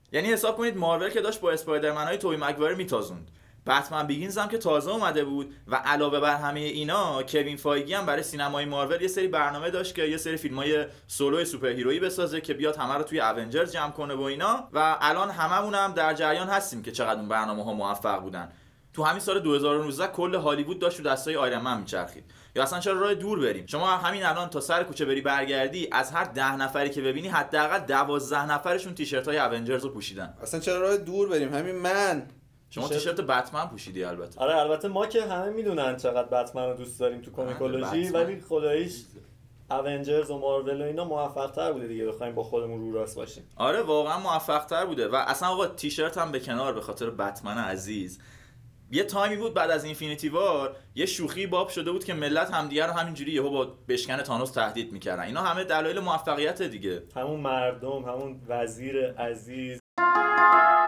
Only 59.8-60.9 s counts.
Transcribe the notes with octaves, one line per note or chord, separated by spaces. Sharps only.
F4
G#4
F4
E5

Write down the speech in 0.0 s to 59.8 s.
یعنی حساب کنید مارول که داشت با اسپایدرمن هاش می‌تازوند. Batman Begins هم که تازه اومده بود و علاوه بر همه اینا کوین فایگی هم برای سینمای مارول یه سری برنامه داشت که یه سری فیلم های solo superhero یی بسازه که بیاد همه رو توی Avengers جمع کنه و اینا. و الان هممون هم در جریان هستیم که چقدر اون برنامه ها موفق بودن. تو همین سال 2019 کل هالیوود داشت رو دستای آیرن من میچرخید. یا اصلا چرا راه دور بریم؟ شما همین الان تا سر کوچه بری برگردی از هر ده نفری که ببینی حداقل دوازده نفرشون تیشرت های اونجرز رو پوشیدن. اصلا چرا راه دور بریم؟ همین من شما تیشرت- بتمن پوشیدی البته. آره البته ما که همه می‌دونن چقدر بتمن رو دوست داریم تو کمیکولوژی بتمن. ولی خداییش اونجرز و مارول و اینا موفق تر بوده دیگه بخوایم با خودمون رو راست باشیم. آره واقعا موفق تر بوده. و اصلا آقا تیشرت هم به کنار به خاطر بتمن عزیز. یه تایمی بود بعد از اینفینیتی وار یه شوخی باب شده بود که ملت همدیگه رو همینجوری یهو با بشکن تانوس تهدید می‌کردن. اینا همه دلایل موفقیت دیگه. همون مردم همون وزیر عزیز.